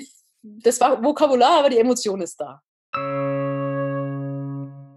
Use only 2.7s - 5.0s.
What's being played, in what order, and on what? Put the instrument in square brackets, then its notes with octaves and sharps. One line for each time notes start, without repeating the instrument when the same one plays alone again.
[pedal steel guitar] C#3 E6 [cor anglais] C#5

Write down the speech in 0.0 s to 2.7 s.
das war Vokabular, aber die Emotion ist da.